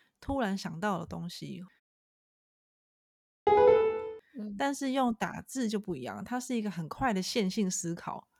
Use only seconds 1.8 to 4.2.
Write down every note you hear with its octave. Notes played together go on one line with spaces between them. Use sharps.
G#4
B4
A4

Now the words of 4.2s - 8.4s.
嗯但是用打字就不一样，它是一个很快的线性思考。